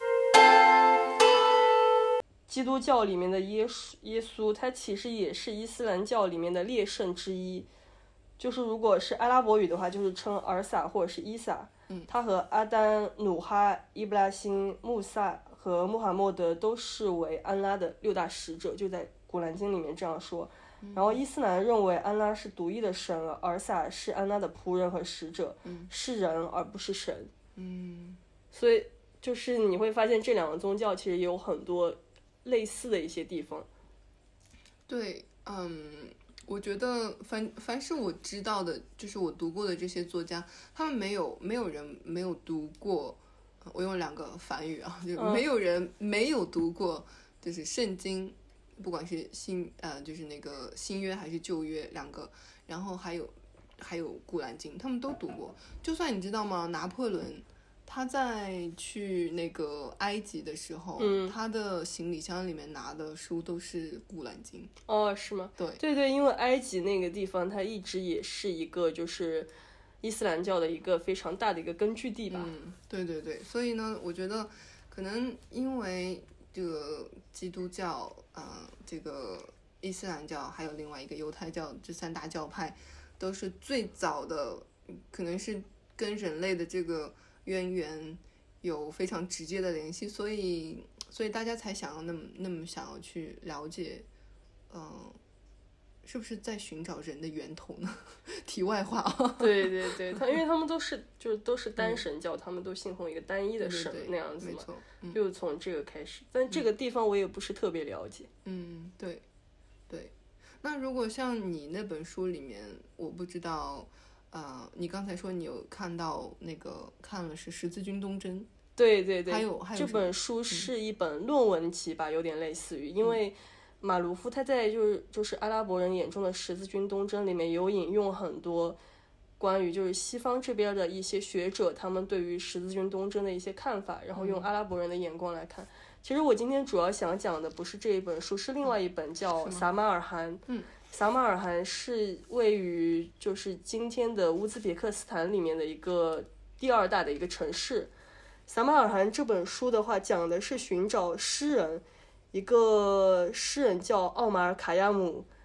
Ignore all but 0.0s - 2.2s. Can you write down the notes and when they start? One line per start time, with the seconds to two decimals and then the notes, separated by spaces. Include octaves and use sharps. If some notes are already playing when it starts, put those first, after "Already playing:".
Already playing: A#4 C5
0.34 C4 F4 A4
1.20 A4 B4